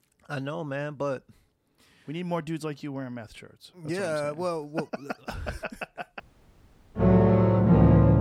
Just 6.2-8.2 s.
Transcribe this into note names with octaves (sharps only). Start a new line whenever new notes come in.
C2 A2 F3 F#3 A3
C#2 A2 E3 F3 A#3